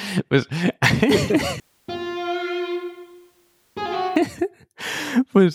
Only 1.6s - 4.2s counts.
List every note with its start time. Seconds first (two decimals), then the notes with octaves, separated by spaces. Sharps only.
1.89 F4
3.77 G#4
3.86 F4
3.92 F#4